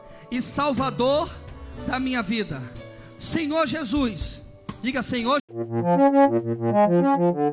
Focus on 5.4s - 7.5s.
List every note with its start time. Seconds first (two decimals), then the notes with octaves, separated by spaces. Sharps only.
5.51 A#2
5.66 A#2
5.81 F3
5.96 C#4
6.11 C#4
6.26 A#2
6.41 A#2
6.56 A#2
6.71 G#3
6.86 F3
7.00 C#4
7.15 F3
7.31 D3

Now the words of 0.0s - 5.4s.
e Salvador da minha vida. Senhor Jesus, diga Senhor